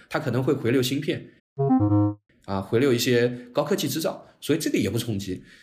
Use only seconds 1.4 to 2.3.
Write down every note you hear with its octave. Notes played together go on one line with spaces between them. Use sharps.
C#3
C4
G#2
G#2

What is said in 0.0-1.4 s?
它可能会回流芯片